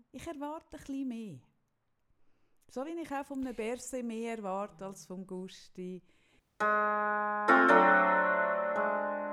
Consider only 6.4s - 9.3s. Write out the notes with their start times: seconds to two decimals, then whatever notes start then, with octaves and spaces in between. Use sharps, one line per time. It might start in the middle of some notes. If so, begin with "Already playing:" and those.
6.60 G#3
7.48 A3 C4 F4 F#4
7.68 F#3 A3 D4
8.76 G#3